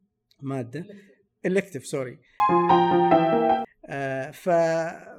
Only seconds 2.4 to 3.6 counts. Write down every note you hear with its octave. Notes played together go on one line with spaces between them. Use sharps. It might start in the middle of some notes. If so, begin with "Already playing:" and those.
Already playing: G#5 C6
F3
F3 G5 A#5
F3
E3 E5 G5
A#3
G5